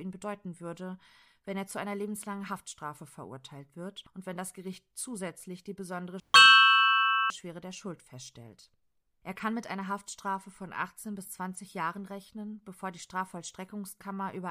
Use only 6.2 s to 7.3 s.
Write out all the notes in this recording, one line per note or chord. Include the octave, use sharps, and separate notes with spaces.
C#6 E6 G6 E7 F#7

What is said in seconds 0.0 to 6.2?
ihn bedeuten würde, wenn er zu einer lebenslangen Haftstrafe verurteilt wird und wenn das Gericht zusätzlich die besondere